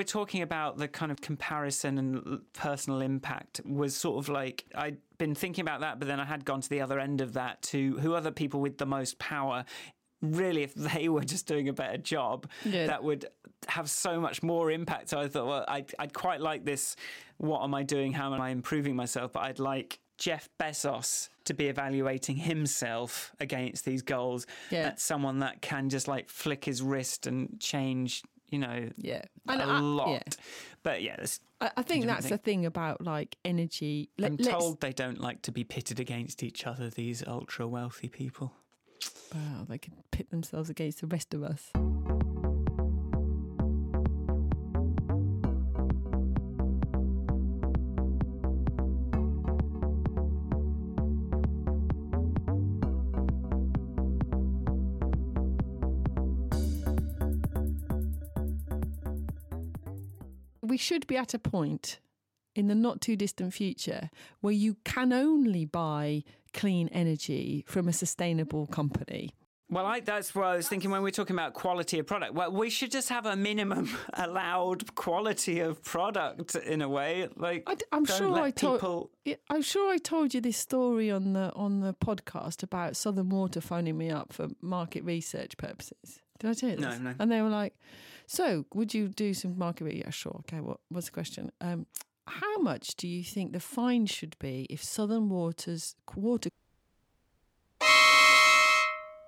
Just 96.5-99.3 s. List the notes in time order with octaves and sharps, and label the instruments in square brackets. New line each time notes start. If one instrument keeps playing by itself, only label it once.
[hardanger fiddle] D#5 C#6 [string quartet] C6 E6